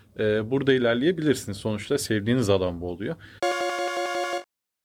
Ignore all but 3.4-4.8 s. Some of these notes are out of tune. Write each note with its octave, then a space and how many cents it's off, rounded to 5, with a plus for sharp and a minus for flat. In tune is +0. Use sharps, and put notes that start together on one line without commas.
F4 +10 C#5 +15 F5 +30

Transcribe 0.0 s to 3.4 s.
e, burada ilerleyebilirsiniz. Sonuçta sevdiğiniz alan bu oluyor.